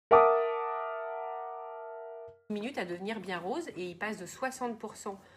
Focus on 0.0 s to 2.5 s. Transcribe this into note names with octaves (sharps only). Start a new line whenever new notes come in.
A#4 E5 F#5 A5 D6 D#6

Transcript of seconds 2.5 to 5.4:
minutes à devenir bien rose et il passe de 60%